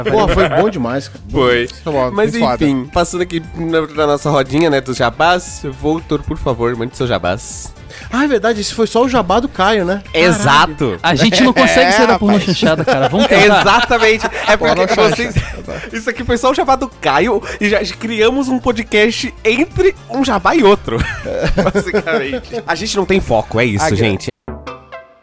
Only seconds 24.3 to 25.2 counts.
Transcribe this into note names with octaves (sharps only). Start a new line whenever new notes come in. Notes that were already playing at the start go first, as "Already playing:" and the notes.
D2 B2 A3
C3 B4 C6 D6 D#6 E7
C5 E5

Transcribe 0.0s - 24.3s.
Pô, foi bom demais, cara. Foi. Bom, Mas muito foda. enfim, passando aqui na, na nossa rodinha, né, dos jabás, Voltor, por favor, mande seu jabás. Ah, é verdade, esse foi só o jabá do Caio, né? Exato! A gente não consegue É, sair da porno rapaz. chanchada, cara. Vamos tentar. Exatamente. É porque vocês. Isso aqui foi só o jabá do Caio e já criamos um podcast entre um jabá e outro. Basicamente. A gente não tem foco, é isso, A gente.